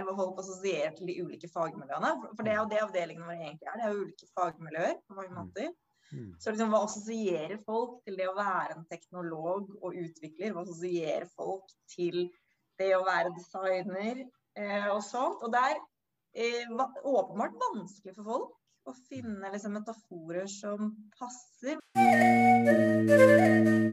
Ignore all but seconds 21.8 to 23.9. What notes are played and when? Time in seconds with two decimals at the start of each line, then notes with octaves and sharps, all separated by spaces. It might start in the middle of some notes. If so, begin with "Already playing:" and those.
21.96 A#2 G5
22.05 F#5
22.13 D#5
22.21 F#5
22.65 D5
22.70 A2 D#5
23.08 D5
23.17 C5
23.27 D5
23.39 F#5
23.45 D#5
23.65 D#5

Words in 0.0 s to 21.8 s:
hva folk assosierer til de ulike fagmiljøene. For, det er jo det avdelingen våre egentlig er. Det er jo ulike fagmiljøer på mange Mm. måter. Mm. Så liksom, hva assosierer folk til det å være en teknolog og utvikler? Hva assosierer folk til det å være designer eh, og sånt? Og det er eh, åpenbart vanskelig for folk å finne liksom, metaforer som passer.